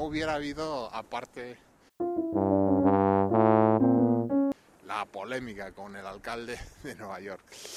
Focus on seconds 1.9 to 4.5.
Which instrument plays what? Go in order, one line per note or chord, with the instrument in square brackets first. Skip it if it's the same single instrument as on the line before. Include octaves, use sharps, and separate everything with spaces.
[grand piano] F4
E4
[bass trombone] G2 [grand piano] E4
[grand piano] D4
C#4
C#4
[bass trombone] G2 [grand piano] D4
[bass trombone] A2 [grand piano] F4
[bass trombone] A#2 [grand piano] C4
[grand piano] B3
C#4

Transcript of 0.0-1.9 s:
hubiera habido, aparte,